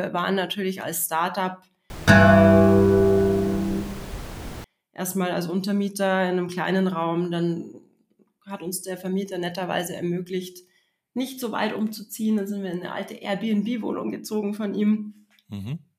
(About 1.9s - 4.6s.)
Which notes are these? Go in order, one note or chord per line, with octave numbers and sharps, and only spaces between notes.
G2 E3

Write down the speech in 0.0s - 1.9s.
Wir waren natürlich als Startup